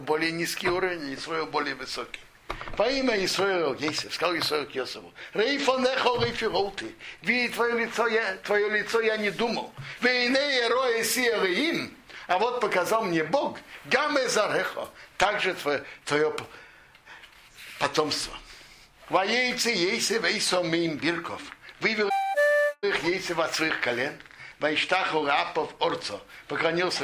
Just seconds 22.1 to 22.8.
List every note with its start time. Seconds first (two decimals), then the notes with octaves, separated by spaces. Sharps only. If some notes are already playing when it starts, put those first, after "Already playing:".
Already playing: G5
22.36 D5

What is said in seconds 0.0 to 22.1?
более низкий уровень, а Исраил более высокий. По имя Исраил Ейсев, сказал Исраил к Йосифу, Рейфонехо Рейфиролты, видеть твое лицо, я, твое лицо я не думал. Вейне Роя им, а вот показал мне Бог, Гаме Зарехо, также твое, твое потомство. Воейцы Ейсев Эйсом им Бирков, вывел